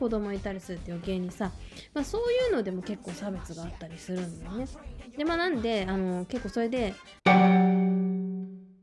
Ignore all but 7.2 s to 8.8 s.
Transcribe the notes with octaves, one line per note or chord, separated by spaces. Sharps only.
F#3 G4 D5 F#5 G5